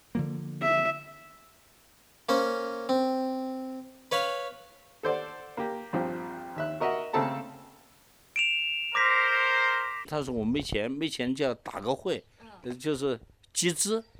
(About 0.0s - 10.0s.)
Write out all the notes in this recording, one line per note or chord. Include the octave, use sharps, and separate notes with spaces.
D3 F3 A#3
E5
A#3 C#4 C5
C4
B4 C#5 F5 B5
A4 C5 D5 F#5
A#3 G4
A#1 G2 F3 C4 G4
D#2 E5 F#6
F#4 A#4 D#5 E5 F#5
C#3 A3 C4 A4 A5 A#5
D7 E7 F7
A#4 C5 D6 A#6 B6